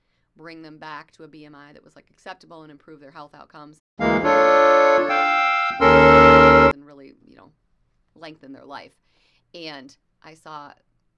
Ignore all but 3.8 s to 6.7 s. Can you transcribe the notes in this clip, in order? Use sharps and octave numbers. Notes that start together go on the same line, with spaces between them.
D2 E3 G#3 A#3 F5
D4 F4 A4 C#5
F5 G5 E6
D#2 C#4 A4 A#4 C6 E6